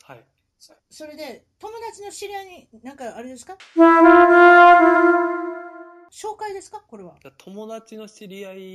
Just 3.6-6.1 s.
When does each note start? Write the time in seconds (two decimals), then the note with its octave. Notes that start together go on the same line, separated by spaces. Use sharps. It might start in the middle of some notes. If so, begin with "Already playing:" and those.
3.77 E4
4.03 F4
4.28 F4
4.79 E4
4.95 F4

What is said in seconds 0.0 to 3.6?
はい。それで、友達の知り合いに、なんかあれですか？